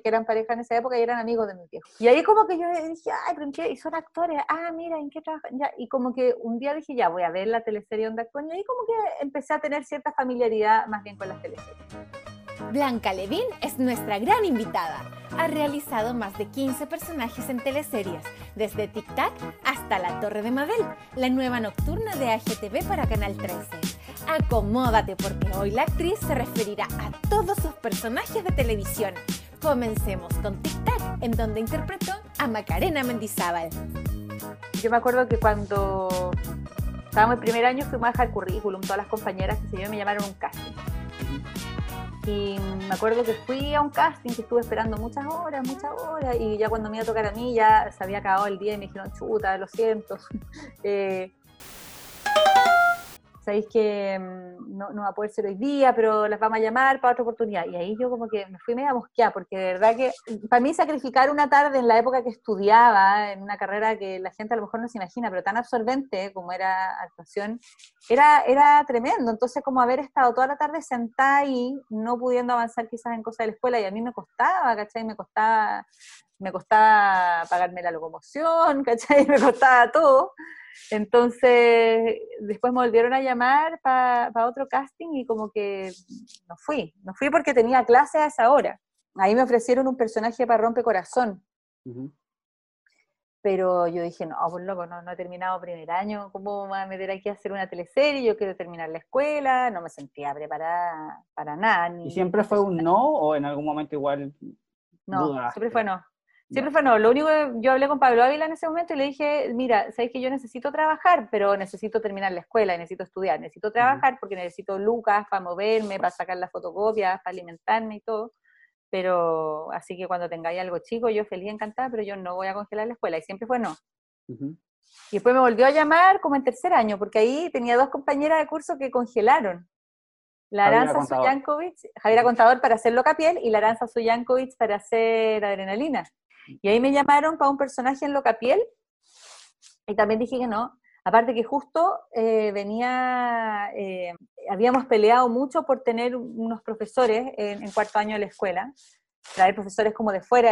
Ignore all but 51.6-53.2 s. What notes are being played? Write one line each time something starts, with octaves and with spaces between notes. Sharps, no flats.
G#5
D#5
G5
B4
F5